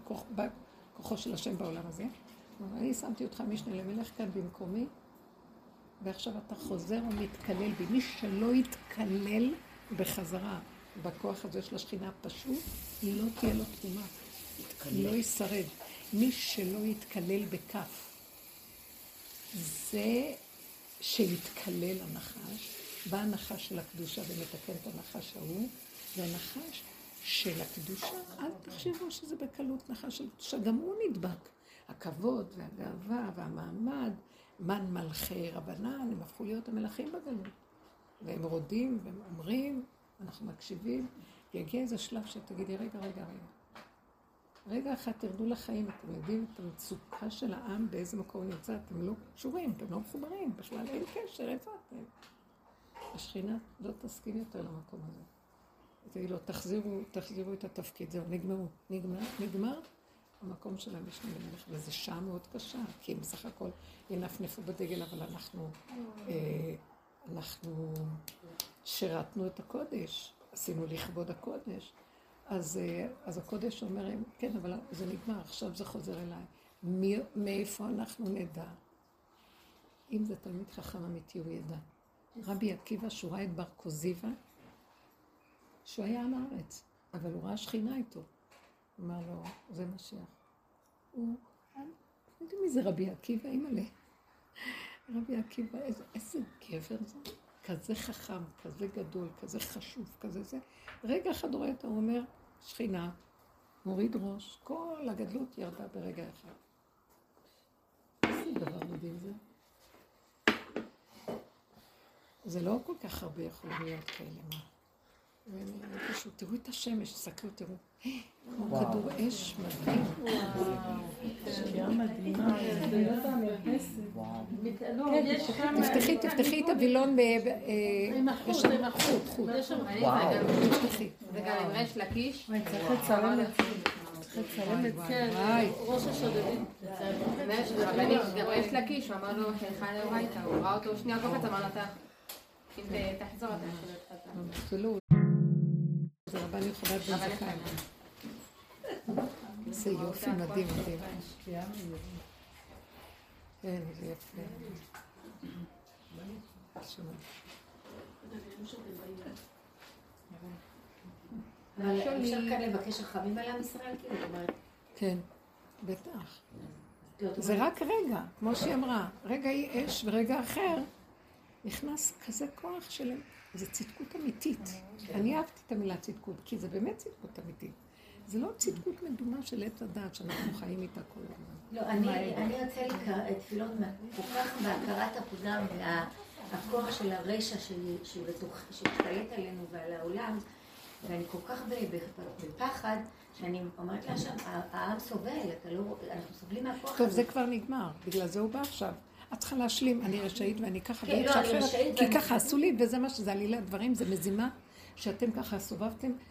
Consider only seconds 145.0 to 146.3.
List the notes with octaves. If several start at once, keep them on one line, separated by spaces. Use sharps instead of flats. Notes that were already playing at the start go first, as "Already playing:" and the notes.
D3 E3 F3 G#3